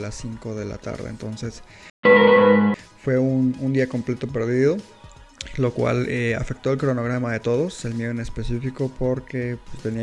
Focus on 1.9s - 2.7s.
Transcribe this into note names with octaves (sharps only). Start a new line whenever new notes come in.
G#2 B4
A#4
B4
G#2